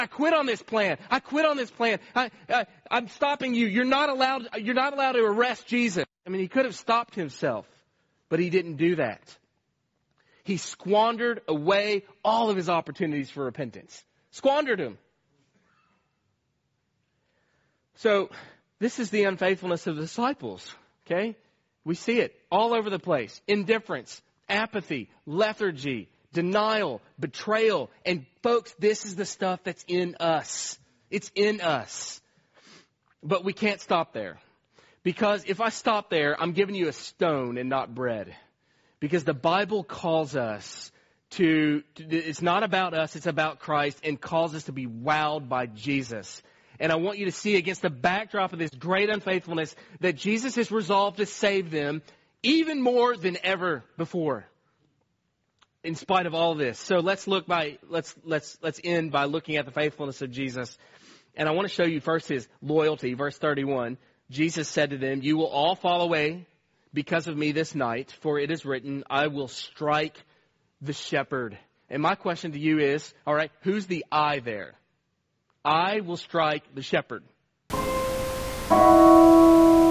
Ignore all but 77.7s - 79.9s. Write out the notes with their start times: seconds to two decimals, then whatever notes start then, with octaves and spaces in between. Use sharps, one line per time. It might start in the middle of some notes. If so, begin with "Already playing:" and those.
77.73 C5
78.70 E4 F#4 D#5